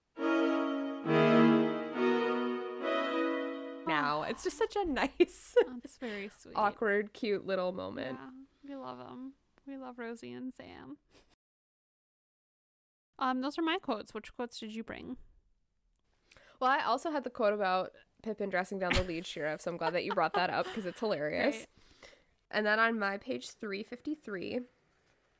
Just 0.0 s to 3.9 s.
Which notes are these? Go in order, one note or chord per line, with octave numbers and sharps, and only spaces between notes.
C#4 E4 A#4 D#5
D#3 A#3 E4 G#4 D#5
B3 F#4 A#4 D#5
C#4 E4 B4 D#5